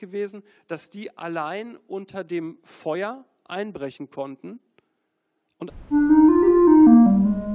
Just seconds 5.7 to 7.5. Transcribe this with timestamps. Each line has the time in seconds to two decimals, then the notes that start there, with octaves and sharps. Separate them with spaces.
5.90 D4
6.09 D#4
6.28 F4
6.43 G4
6.48 F4
6.67 D#4
6.87 A#3
7.06 G3
7.25 G#3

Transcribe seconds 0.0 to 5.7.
gewesen, dass die allein unter dem Feuer einbrechen konnten und